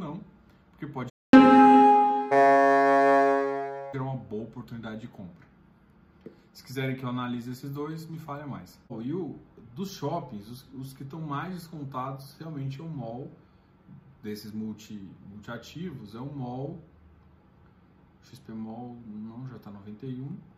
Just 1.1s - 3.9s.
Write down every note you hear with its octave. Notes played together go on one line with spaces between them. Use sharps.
C4 G#4
C#3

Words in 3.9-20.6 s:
gerar uma boa oportunidade de compra. Se quiserem que eu analise esses dois, me fale mais. E o, dos shoppings, os, os que estão mais descontados realmente é o mall desses multi, multiativos, é o mall, XP Mall não, já está 91,